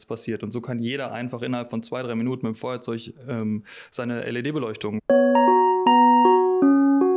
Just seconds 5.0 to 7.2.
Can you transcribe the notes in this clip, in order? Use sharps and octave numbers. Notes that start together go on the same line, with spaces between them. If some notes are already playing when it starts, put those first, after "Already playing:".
B3 C#5
A#5
F#4
B3 A#5
F#4
C#4
F#4